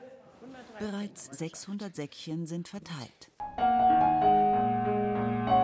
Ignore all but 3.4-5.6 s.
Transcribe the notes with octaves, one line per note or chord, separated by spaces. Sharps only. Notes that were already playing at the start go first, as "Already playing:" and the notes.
Already playing: G#5
A#3 F#5
F#5
D#3
G#5
G#3 F#5
A#2
G#3
A#2
C#4 F#5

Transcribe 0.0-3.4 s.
Bereits 600 Säckchen sind verteilt.